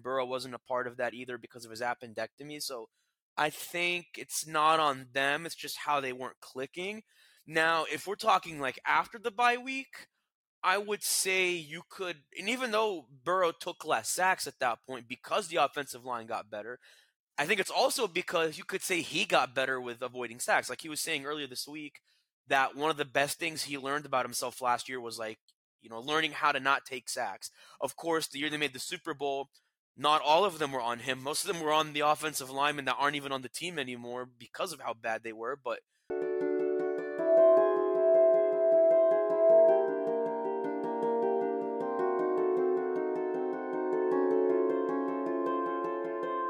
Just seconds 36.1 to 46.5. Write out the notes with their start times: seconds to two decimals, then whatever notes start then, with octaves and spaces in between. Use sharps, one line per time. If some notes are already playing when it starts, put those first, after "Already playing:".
Already playing: D4 F#4 A4
36.22 D5
36.41 D4
36.59 A4
36.79 F#4
36.98 D5
37.18 E4
37.37 C5
37.57 G#4
37.76 E4
37.95 E4
38.14 C5
38.34 G#4
38.52 E4
38.72 E4
38.91 C5
39.11 G#4
39.30 E4
39.50 A#3
39.68 G4
39.88 D4
40.07 A#3
40.26 A#3
40.45 G4
40.64 D4
40.84 A#3
41.03 A#3
41.22 G4
41.41 D4
41.61 A#3
41.80 C4
41.99 F#4
42.19 D#4
42.37 A4
42.57 C4
42.77 F#4
42.96 D#4
43.16 A4
43.34 C4
43.53 F#4
43.73 D#4
43.93 A4
44.11 C#4
44.31 A4
44.49 F4
44.69 C5
44.89 C#4
45.08 A4
45.26 F4
45.46 C5
45.66 C#4
45.84 A4
46.04 F4
46.23 C5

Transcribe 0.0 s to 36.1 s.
Burrow wasn't a part of that either because of his appendectomy. So I think it's not on them, it's just how they weren't clicking. Now, if we're talking like after the bye week, I would say you could, and even though Burrow took less sacks at that point because the offensive line got better, I think it's also because you could say he got better with avoiding sacks. Like he was saying earlier this week that one of the best things he learned about himself last year was like, you know, learning how to not take sacks. Of course, the year they made the Super Bowl, not all of them were on him. Most of them were on the offensive linemen that aren't even on the team anymore because of how bad they were. But